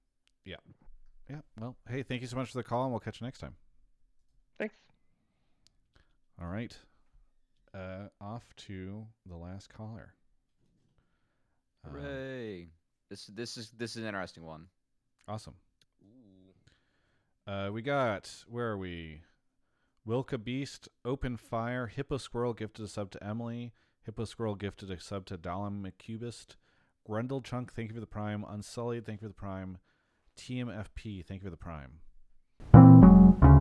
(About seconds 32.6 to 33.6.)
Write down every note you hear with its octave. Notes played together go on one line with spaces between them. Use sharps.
A#2 E3 C4
F1 F#3 G#3
D2 C#3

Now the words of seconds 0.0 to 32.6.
Yeah. Yeah. Well, hey, thank you so much for the call, and we'll catch you next time. Thanks. All right. Uh, off to the last caller. Uh, Hooray! This this is this is an interesting one. awesome. Uh, we got where are we? Wilka Beast, Open Fire, Hippo Squirrel gifted a sub to Emily, Hippo Squirrel gifted a sub to Dalam McCubist, Grendel Chunk, thank you for the prime, Unsullied, thank you for the prime, TMFP, thank you for the prime.